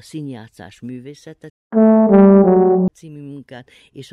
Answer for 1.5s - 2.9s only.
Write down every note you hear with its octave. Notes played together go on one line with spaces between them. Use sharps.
A3
G3
F#3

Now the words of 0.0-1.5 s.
Színjátszás művészete